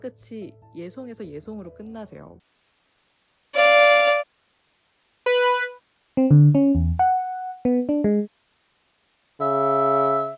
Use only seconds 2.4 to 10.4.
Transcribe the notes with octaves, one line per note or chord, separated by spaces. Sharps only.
D5 F5
B4
C4
D3
C#4
E2
F#5
B3
D4
G#3
C#3 E5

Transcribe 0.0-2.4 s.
끝이 예송에서 예송으로 끝나세요.